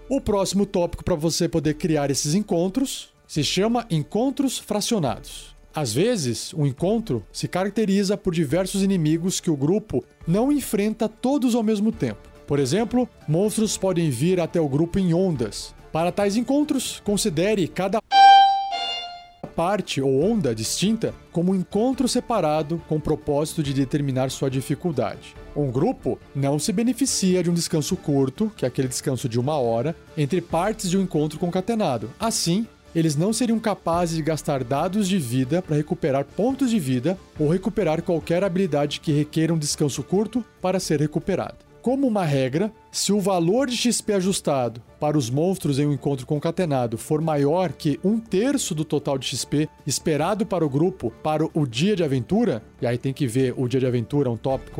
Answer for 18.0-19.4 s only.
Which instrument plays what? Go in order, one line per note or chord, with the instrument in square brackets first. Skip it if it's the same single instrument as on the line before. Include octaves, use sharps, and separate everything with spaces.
[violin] G5
F5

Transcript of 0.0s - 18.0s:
O próximo tópico para você poder criar esses encontros se chama encontros fracionados. Às vezes, o encontro se caracteriza por diversos inimigos que o grupo não enfrenta todos ao mesmo tempo. Por exemplo, monstros podem vir até o grupo em ondas, Para tais encontros, considere cada